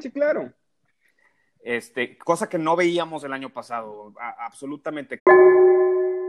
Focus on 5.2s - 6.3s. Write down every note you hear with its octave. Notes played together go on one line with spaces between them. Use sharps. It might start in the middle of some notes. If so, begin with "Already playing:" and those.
F#4 D#5 G5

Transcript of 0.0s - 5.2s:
Sí, claro. Este, cosa que no veíamos el año pasado, absolutamente.